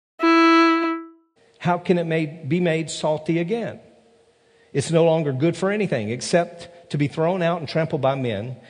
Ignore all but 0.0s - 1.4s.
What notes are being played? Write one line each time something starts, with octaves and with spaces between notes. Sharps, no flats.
E4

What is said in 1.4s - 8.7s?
how can it made, be made salty again? It's no longer good for anything except to be thrown out and trampled by men.